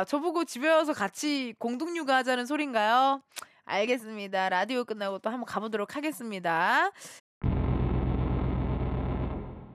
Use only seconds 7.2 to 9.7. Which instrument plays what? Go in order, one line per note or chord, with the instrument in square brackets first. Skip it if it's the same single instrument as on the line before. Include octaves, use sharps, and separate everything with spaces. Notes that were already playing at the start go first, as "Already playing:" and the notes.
[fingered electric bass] F1 B1